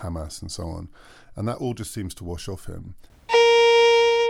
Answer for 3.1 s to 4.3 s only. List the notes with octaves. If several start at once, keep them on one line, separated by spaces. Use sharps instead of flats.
A#4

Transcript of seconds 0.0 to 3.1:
Hamas, and so on. And that all just seems to wash off him.